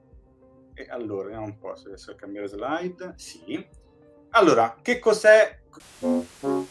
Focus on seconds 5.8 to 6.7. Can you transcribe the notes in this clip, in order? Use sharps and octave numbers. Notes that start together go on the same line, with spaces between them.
F2 F3 B3
C#3 G#3 C#4 F#4